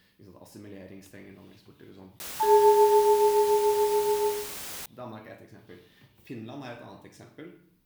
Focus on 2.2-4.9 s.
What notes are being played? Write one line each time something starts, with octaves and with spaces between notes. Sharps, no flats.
G#4 A5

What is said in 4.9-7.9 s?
Danmark er et eksempel. Finland er et annet eksempel.